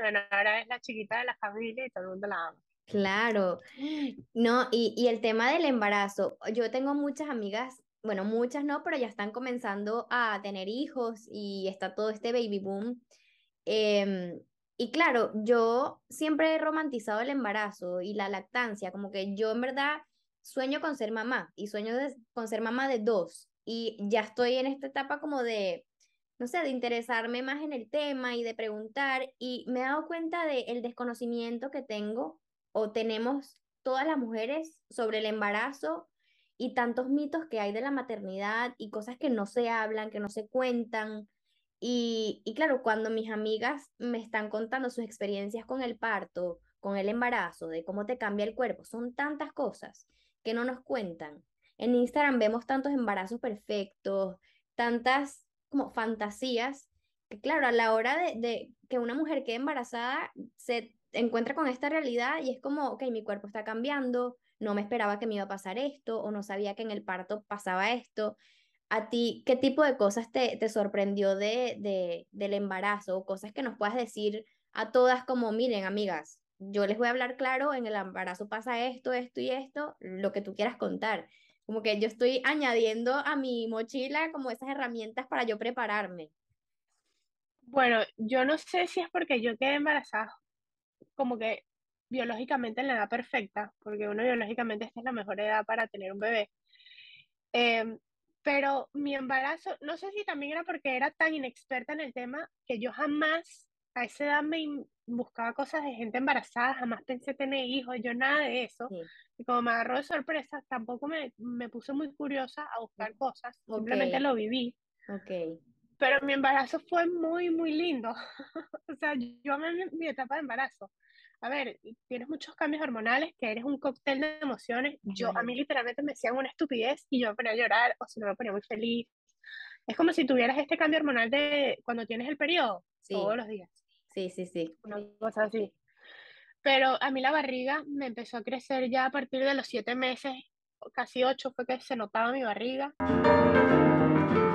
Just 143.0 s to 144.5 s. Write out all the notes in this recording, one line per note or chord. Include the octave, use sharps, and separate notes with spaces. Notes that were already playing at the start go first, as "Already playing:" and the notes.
Already playing: F2
D3 F3
F2 A#4 D5
D3 F3
F2 A4 C5
D#3 F4 A4
F2
D#3
G2
F3 A4